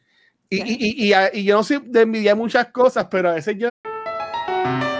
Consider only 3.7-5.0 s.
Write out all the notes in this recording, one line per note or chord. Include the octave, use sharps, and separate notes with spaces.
A4
E5
G#5
A#5
F#4
C3
D5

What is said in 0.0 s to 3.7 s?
Y, y, y, y, yo no soy de envidiar muchas cosas, pero a veces yo